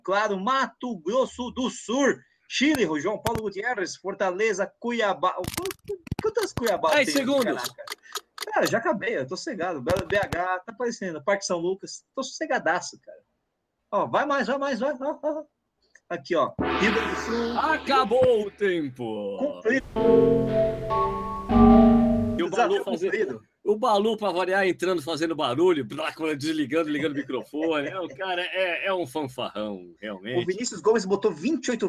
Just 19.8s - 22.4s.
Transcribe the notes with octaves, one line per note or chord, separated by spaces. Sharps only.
C3 F3 A3 G4 A#4
A4 E5
G3 A5 C#6
G1 G#3 A#3 G5 D6
A4 D#5 E5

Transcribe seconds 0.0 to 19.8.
Claro, Mato Grosso do Sul, Chile, João Paulo Gutierrez, Fortaleza, Cuiabá. Quantas Cuiabá 10 segundos. Cara, já acabei, eu tô cegado. BH, tá aparecendo. Parque São Lucas, tô sossegadaço, cara. Ó, vai mais, vai mais, vai. vai. Aqui, ó. Rio Grande do Sul. Acabou o tempo. Cumprido,